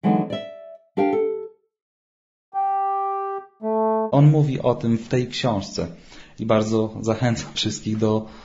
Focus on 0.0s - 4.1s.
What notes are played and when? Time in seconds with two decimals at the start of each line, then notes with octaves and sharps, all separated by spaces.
0.03 D3 E3 F#3 G#3 B3 D#4
0.30 D5 E5
0.97 D4 G4 A#4 F5 G5
1.13 A4
2.54 G4
3.62 A3